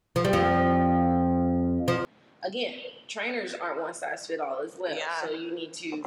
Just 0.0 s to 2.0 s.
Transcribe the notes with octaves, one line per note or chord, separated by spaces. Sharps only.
F3
G3
F2 F3
F3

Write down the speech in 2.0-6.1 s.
again, trainers aren't one size fit all as well. Yeah. So you need to,